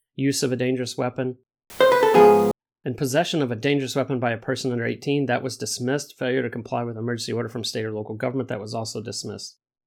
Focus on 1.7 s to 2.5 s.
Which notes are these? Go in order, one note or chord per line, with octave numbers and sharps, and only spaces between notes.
C5
B4
A4
G#2 F3 B3 G#4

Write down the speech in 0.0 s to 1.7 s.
use of a dangerous weapon.